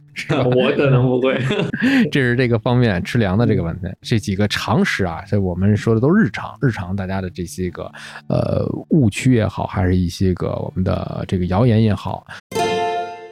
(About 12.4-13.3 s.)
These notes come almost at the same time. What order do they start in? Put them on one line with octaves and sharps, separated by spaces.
C5 A4 F4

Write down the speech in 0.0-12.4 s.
是吧？我可能不会。这是这个方面吃凉的这个问题，这几个常识啊，所以我们说的都日常，日常大家的这些个呃误区也好，还是一些个我们的这个谣言也好。